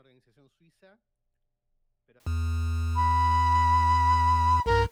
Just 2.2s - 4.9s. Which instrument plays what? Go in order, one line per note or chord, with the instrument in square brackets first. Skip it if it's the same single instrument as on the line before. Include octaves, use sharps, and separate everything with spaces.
[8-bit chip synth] E2
[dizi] B5
[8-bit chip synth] B1 G2 [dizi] A#4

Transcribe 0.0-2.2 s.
organización suiza? Pero